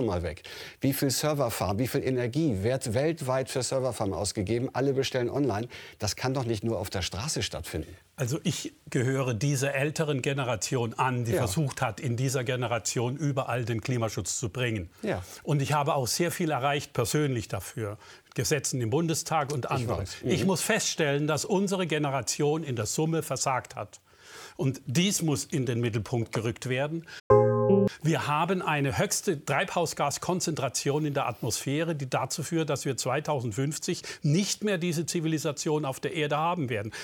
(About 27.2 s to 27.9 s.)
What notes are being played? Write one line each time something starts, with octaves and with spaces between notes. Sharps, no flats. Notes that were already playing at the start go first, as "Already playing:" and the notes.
A#2 G#4 C5
G3